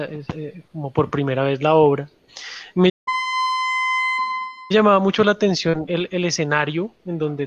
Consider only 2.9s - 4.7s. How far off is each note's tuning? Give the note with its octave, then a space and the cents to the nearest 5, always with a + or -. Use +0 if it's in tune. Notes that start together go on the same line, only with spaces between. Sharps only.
C6 -30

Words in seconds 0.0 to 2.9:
eh, como por primera vez la obra. Me